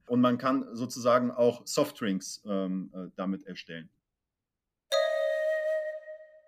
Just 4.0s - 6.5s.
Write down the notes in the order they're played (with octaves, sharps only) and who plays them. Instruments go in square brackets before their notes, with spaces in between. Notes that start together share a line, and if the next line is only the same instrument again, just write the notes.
[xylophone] C#5 E5 D#6 [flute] D#5